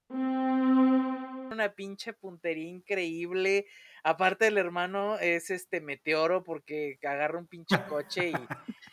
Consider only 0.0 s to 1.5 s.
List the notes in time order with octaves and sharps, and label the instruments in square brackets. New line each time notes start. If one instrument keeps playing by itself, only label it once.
[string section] C4